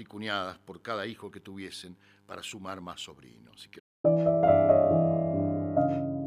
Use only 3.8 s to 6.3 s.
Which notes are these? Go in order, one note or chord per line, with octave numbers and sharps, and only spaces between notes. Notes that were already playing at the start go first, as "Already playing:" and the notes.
E3 D5
D5 E5
F5
G2 D5 E5
C#5 D#5
E3
G2
C#3 D#5 F5